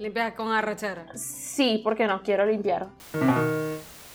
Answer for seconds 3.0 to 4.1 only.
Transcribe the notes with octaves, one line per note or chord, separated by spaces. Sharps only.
D#3
C3
B2
D#3